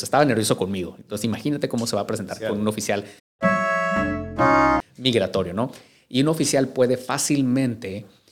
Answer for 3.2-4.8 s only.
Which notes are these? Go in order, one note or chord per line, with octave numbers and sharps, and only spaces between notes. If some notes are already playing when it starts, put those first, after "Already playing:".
F3 G3 C#5 E5
F1 D4
C2 C#4 D#4 F4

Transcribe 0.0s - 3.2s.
Estaba nervioso conmigo. Entonces imagínate cómo se va a presentar con un oficial